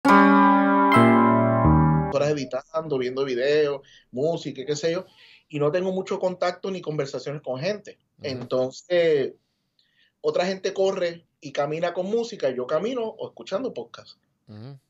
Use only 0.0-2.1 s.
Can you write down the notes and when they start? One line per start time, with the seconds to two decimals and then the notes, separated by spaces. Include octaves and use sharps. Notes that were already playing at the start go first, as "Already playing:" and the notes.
0.05 G3 C#4
0.92 A#2 E5 C6
1.65 D#2